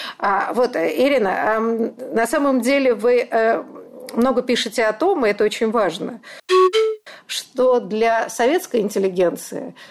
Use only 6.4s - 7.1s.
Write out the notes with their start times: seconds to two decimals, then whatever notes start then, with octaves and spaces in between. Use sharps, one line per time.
6.49 F#4
6.73 A4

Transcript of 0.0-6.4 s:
А, вот, Ирина, на самом деле вы много пишете о том, и это очень важно,